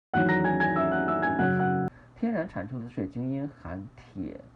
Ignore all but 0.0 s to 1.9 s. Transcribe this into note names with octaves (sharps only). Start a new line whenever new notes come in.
E2 D#3 F#3 F#5 F#6
A#5 A#6
G#5 G#6
G#5 G#6
E5 E6
F#5 F#6
E5 E6
G#5 G#6
F#2 C#3 F#3 F#5 F#6
F#5 F#6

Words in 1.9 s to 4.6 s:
天然产出的水晶因含铁